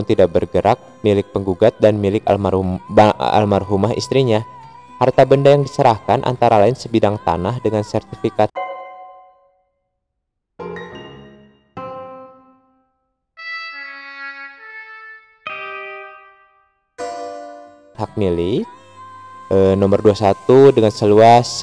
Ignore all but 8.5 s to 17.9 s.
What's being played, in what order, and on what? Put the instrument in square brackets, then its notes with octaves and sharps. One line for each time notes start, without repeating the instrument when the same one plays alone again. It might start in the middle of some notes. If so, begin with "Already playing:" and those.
[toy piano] C#5 F#5 C6 C#6
[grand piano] F1 F#3 G#4 A#4 A5 C6
A#6
C#2 F7
[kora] C4
[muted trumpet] E5
C#4
A4
[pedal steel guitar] G4 D#5
[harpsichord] D4 F4 B4